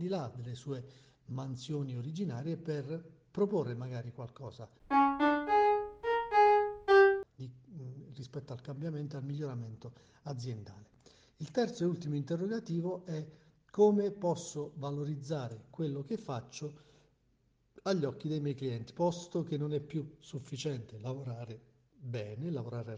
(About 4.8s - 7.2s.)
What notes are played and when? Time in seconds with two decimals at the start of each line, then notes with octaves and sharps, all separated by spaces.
4.91 C#4
5.19 D4
5.47 G#4
6.03 A#4
6.32 G#4
6.88 G4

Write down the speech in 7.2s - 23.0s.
di, rispetto al cambiamento e al miglioramento aziendale. Il terzo e ultimo interrogativo è come posso valorizzare quello che faccio agli occhi dei miei clienti, posto che non è più sufficiente lavorare bene, lavorare a